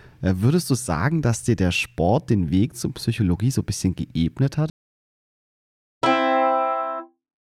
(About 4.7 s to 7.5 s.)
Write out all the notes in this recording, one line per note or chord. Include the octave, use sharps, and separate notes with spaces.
C4 E4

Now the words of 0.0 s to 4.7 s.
Äh, würdest du sagen, dass dir der Sport den Weg zur Psychologie so ein bisschen geebnet hat?